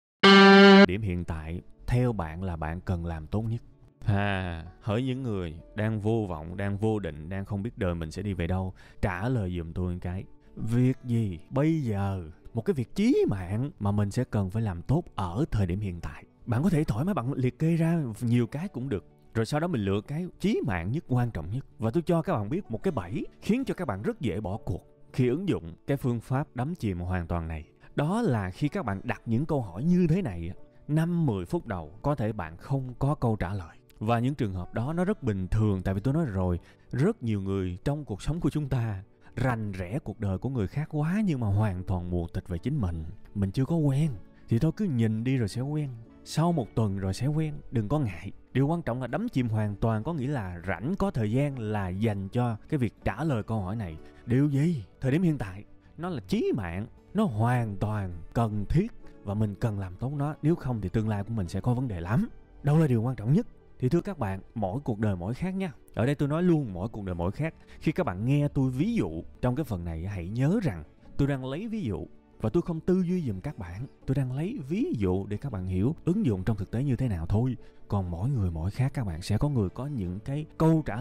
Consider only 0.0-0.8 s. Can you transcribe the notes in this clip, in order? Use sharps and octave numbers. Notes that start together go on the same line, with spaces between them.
G3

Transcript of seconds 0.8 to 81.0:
điểm hiện tại theo bạn là bạn cần làm tốt nhất À, hỡi những người đang vô vọng, đang vô định, đang không biết đời mình sẽ đi về đâu, trả lời giùm tôi một cái. Việc gì bây giờ, một cái việc chí mạng mà mình sẽ cần phải làm tốt ở thời điểm hiện tại. Bạn có thể thoải mái bạn liệt kê ra nhiều cái cũng được. Rồi sau đó mình lựa cái chí mạng nhất, quan trọng nhất. Và tôi cho các bạn biết một cái bẫy khiến cho các bạn rất dễ bỏ cuộc khi ứng dụng cái phương pháp đắm chìm hoàn toàn này. Đó là khi các bạn đặt những câu hỏi như thế này, 5-10 phút đầu, có thể bạn không có câu trả lời. Và những trường hợp đó nó rất bình thường, tại vì tôi nói rồi, rất nhiều người trong cuộc sống của chúng ta rành rẽ cuộc đời của người khác quá nhưng mà hoàn toàn mù tịch về chính mình. Mình chưa có quen, thì thôi cứ nhìn đi rồi sẽ quen. Sau một tuần rồi sẽ quen, đừng có ngại. Điều quan trọng là đắm chìm hoàn toàn có nghĩa là rảnh có thời gian là dành cho cái việc trả lời câu hỏi này. Điều gì? Thời điểm hiện tại nó là chí mạng. Nó hoàn toàn cần thiết và mình cần làm tốt nó. Nếu không thì tương lai của mình sẽ có vấn đề lắm. Đâu là điều quan trọng nhất? Thì thưa các bạn, mỗi cuộc đời mỗi khác nha. Ở đây tôi nói luôn, mỗi cuộc đời mỗi khác. Khi các bạn nghe tôi ví dụ, trong cái phần này hãy nhớ rằng tôi đang lấy ví dụ và tôi không tư duy giùm các bạn. Tôi đang lấy ví dụ để các bạn hiểu ứng dụng trong thực tế như thế nào thôi. Còn mỗi người mỗi khác các bạn sẽ có người có những cái câu trả